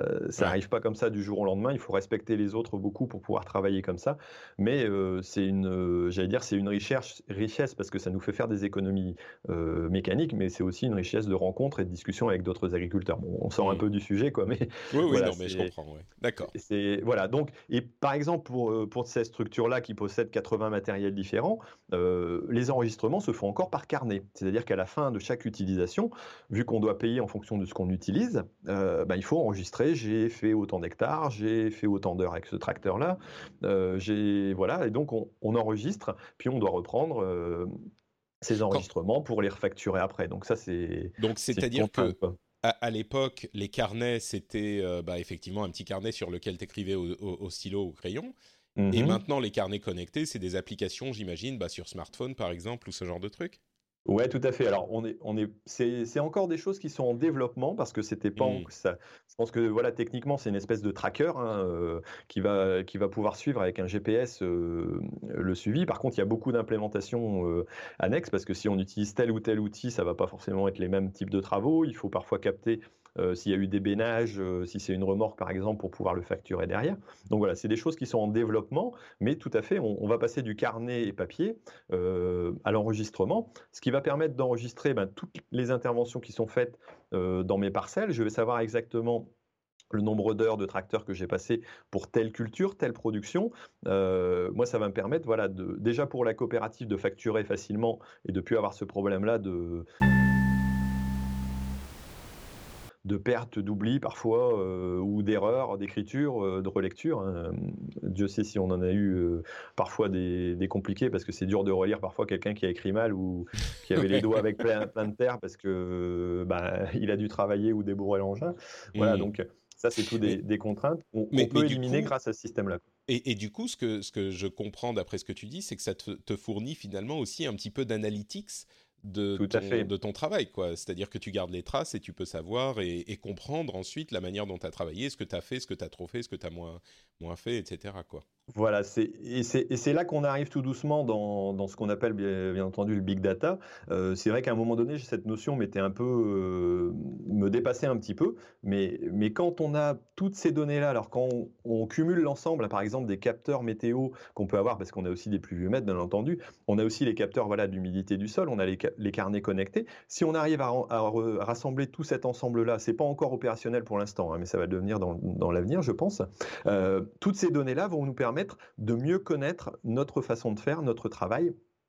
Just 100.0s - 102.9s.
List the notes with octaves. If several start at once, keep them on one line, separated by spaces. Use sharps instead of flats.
C2 A5 A6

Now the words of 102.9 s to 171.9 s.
de perte, d'oubli parfois, euh, ou d'erreur d'écriture, euh, de relecture. hein. Dieu sait si on en a eu parfois des, des compliqués parce que c'est dur de relire parfois quelqu'un qui a écrit mal ou qui avait les doigts avec plein, plein de terre parce que bah, il a dû travailler ou débourrer l'engin. Voilà, donc ça, c'est tout des, Mais- des contraintes qu'on peut mais éliminer coup- grâce à ce système-là. Et, et du coup, ce que, ce que je comprends d'après ce que tu dis, c'est que ça te, te fournit finalement aussi un petit peu d'analytics de, Tout à ton, fait. de ton travail. quoi. C'est-à-dire que tu gardes les traces et tu peux savoir et, et comprendre ensuite la manière dont tu as travaillé, ce que tu as fait, ce que tu as trop fait, ce que tu as moins, moins fait, etc. Quoi. Voilà, c'est et c'est là qu'on arrive tout doucement dans, dans ce qu'on appelle bien, entendu le big data. Euh, c'est vrai qu'à un moment donné, cette notion m'était un peu euh, me dépassait un petit peu, mais mais quand on a toutes ces données-là, alors quand on, cumule l'ensemble, par exemple des capteurs météo qu'on peut avoir, parce qu'on a aussi des pluviomètres bien entendu, on a aussi les capteurs voilà de l'humidité du sol, on a les, les carnets connectés. Si on arrive à, rassembler tout cet ensemble-là, c'est pas encore opérationnel pour l'instant, hein, mais ça va devenir dans, dans l'avenir, je pense. Euh, toutes ces données-là vont nous permettre de mieux connaître notre façon de faire, notre travail